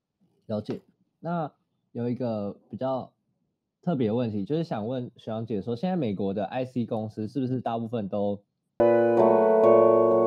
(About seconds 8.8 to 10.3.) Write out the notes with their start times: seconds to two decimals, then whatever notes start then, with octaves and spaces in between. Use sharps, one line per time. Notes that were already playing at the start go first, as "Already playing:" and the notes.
Already playing: A#2 B4
9.17 F#3 A3
9.63 A#2 C#5
10.11 F#3